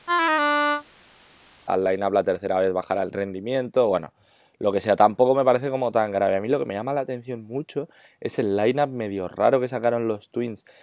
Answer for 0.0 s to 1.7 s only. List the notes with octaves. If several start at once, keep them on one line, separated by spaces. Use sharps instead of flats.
F4
E4
D#4
D4